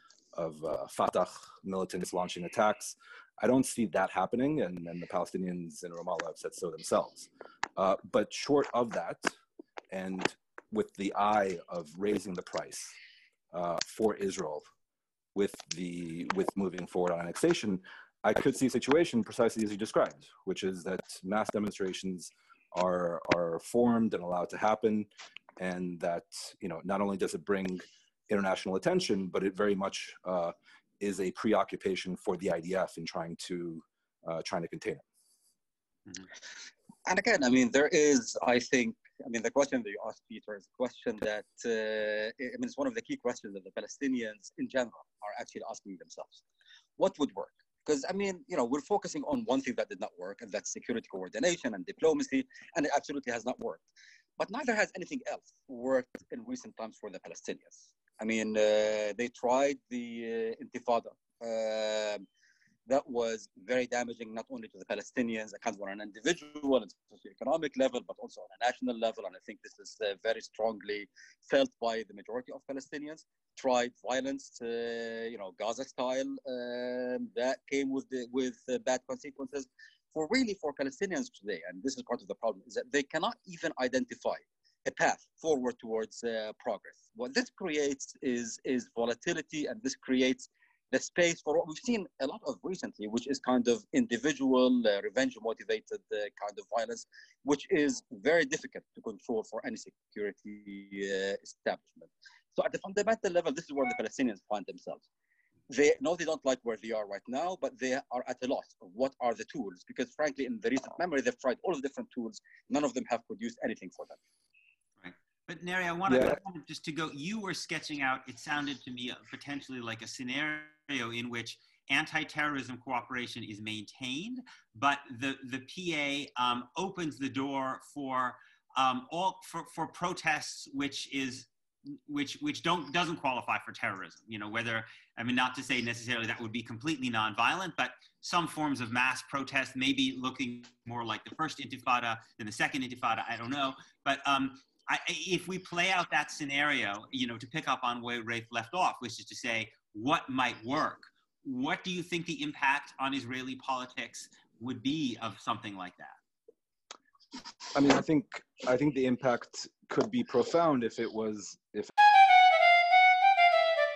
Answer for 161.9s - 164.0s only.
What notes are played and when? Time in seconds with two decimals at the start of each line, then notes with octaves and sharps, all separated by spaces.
161.98 G#5
162.13 G5
162.28 F#5
162.52 E5
162.60 F5
162.91 F#5
163.22 G5
163.37 F5
163.52 E5
163.77 D5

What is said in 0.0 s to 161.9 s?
of uh, Fatah militants launching attacks. I don't see that happening, and, and the Palestinians in Ramallah have said so themselves. Uh, but short of that, and with the eye of raising the price uh, for Israel with the with moving forward on annexation, I could see a situation precisely as you described, which is that mass demonstrations are are formed and allowed to happen, and that you know not only does it bring international attention, but it very much uh, is a preoccupation for the IDF in trying to uh, trying to contain it. Mm-hmm. And again, I mean, there is, I think, I mean, the question that you asked, Peter, is a question that uh, I mean, it's one of the key questions that the Palestinians in general are actually asking themselves: What would work? Because I mean, you know, we're focusing on one thing that did not work, and that's security coordination and diplomacy, and it absolutely has not worked. But neither has anything else worked in recent times for the Palestinians. I mean, uh, they tried the uh, Intifada. Uh, that was very damaging not only to the Palestinians, kind of on an individual and socioeconomic level, but also on a national level. And I think this is uh, very strongly felt by the majority of Palestinians. Tried violence, uh, you know, Gaza style, um, that came with the, with uh, bad consequences. For really for Palestinians today, and this is part of the problem, is that they cannot even identify a path forward towards uh, progress. What this creates is, is volatility, and this creates the space for what we've seen a lot of recently, which is kind of individual, uh, revenge motivated uh, kind of violence, which is very difficult to control for any security uh, establishment. So, at the fundamental level, this is where the Palestinians find themselves. They know they don't like where they are right now, but they are at a loss of what are the tools. Because, frankly, in the recent memory, they've tried all the different tools. None of them have produced anything for them. Right. But Neri, I want yeah. just to go. You were sketching out. It sounded to me potentially like a scenario in which anti-terrorism cooperation is maintained, but the the PA um, opens the door for um, all for, for protests, which is which which don't doesn't qualify for terrorism. You know, whether I mean not to say necessarily that would be completely nonviolent, but some forms of mass protest, maybe looking more like the first Intifada than the second Intifada. I don't know, but um, I, if we play out that scenario, you know, to pick up on where Ghaith left off, which is to say what might work, what do you think the impact on Israeli politics would be of something like that? I mean, I think I think the impact could be profound if it was if